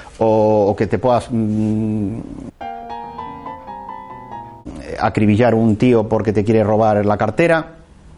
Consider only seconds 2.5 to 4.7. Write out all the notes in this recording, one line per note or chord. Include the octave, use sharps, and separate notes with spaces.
A#3 F5 G5
A#3
G#5 A#5
E2
A5 B5
C#3
C4 A5 B5
G3 G#5 A#5
C4 A5 B5
B2 A5 B5
A2 G#5 A#5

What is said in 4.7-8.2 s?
acribillar un tío porque te quiere robar la cartera.